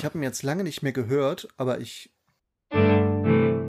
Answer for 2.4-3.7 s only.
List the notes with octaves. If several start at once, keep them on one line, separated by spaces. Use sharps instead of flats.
G2 D3 A3 D4
C3 E3 A3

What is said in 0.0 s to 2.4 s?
ich habe ihn jetzt lange nicht mehr gehört, aber ich